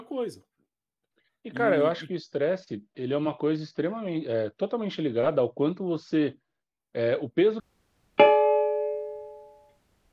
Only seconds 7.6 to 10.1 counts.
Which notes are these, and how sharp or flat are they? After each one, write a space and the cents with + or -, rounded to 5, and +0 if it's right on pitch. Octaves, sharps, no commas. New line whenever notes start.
G#4 +40 D5 +0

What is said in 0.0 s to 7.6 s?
coisa. E, cara, e... eu acho que o estresse, ele é uma coisa extremamente, é, totalmente ligada ao quanto você, é, o peso